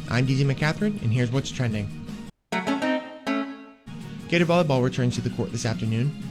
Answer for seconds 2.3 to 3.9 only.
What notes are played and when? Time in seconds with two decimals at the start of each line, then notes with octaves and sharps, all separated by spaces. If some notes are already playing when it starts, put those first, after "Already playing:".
2.52 F#3 A3
2.67 A3 C#4
2.82 C4 D#4
3.27 A3 C#4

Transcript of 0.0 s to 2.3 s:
I'm DZ McCatherine, and here's what's trending.